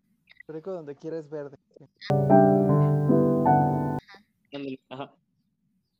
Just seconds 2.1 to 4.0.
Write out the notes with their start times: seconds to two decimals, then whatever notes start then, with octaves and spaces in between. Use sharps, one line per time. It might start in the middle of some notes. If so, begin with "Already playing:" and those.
Already playing: C#3 G3 D5 F#5
2.30 G3 D4 E5 G5
2.69 D3
3.08 G3 B3 E4
3.45 D3 F#5 A5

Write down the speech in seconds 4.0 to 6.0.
sí. Ajá.